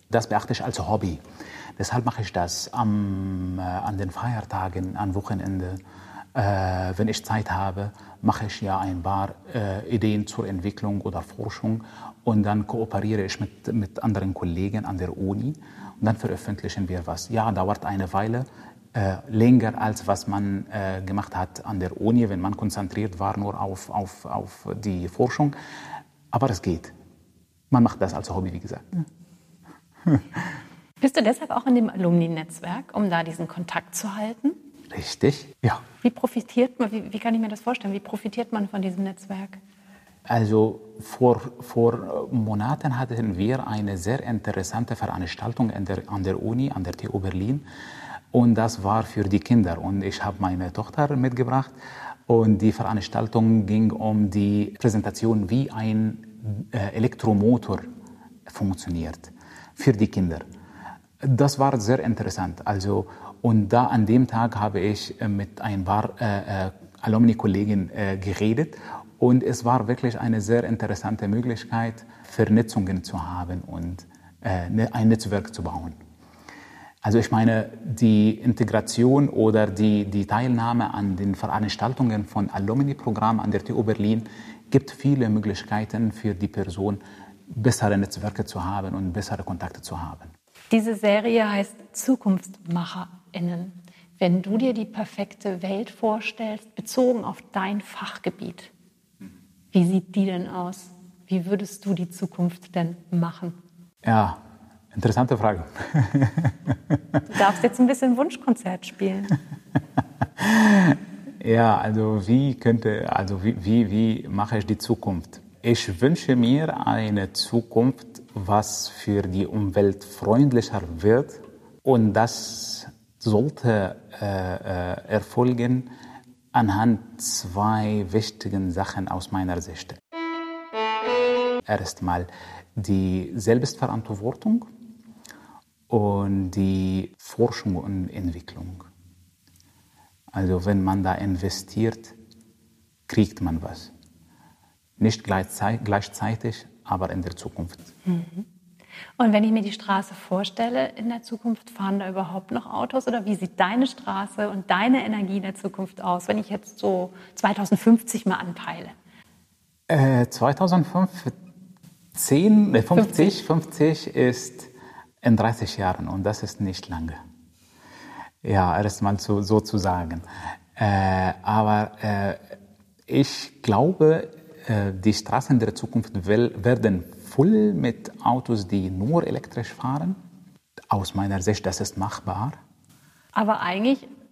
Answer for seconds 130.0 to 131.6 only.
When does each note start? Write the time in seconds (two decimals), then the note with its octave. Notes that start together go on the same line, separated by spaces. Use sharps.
130.13 E4
130.74 A3
131.04 B3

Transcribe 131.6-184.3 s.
Erstmal die Selbstverantwortung und die Forschung und Entwicklung. Also wenn man da investiert, kriegt man was. Nicht gleichzeitig, aber in der Zukunft. Mhm. Und wenn ich mir die Straße vorstelle, in der Zukunft fahren da überhaupt noch Autos oder wie sieht deine Straße und deine Energie in der Zukunft aus, wenn ich jetzt so 2050 mal anpeile? Äh, 2050, 10, 50, 50 ist in 30 Jahren und das ist nicht lange. Ja, erstmal so, so zu sagen. Äh, aber äh, ich glaube, äh, die Straßen der Zukunft werden voll mit Autos, die nur elektrisch fahren. Aus meiner Sicht, das ist machbar. Aber eigentlich